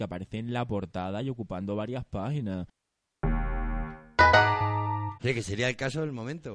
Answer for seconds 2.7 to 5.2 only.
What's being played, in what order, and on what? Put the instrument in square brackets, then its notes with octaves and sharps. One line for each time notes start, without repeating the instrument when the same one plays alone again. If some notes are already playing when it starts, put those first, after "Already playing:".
[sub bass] E1 [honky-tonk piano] D#2
[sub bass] E2 [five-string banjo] B4 D#5 [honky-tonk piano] G#5 B6
[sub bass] G#2 [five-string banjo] G#4 D#5 F#5 [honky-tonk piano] A5 A#5 D6
[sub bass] G#2